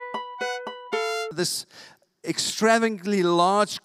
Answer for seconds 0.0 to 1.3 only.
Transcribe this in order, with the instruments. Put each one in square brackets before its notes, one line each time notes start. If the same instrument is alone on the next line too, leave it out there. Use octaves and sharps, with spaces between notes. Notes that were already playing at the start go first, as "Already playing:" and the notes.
Already playing: [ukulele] B4
B5
[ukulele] B4 [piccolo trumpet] F#5
[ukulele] B5
[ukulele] A4 [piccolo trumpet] F5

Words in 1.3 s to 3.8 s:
this extravagantly large